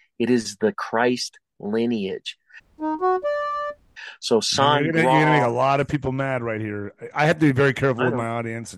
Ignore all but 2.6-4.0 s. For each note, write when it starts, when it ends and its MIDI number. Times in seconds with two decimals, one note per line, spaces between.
2.81 2.94 63
3.01 3.16 66
3.24 3.70 74